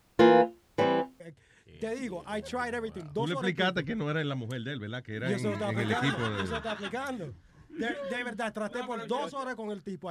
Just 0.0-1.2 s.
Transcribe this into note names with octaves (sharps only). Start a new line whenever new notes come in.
E3 A#3 F4
E3 G3 C4